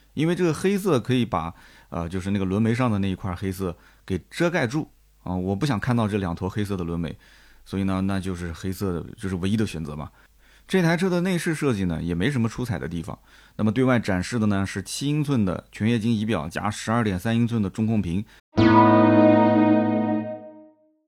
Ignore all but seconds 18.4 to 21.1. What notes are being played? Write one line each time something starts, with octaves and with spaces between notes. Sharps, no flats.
A2 B3 D#4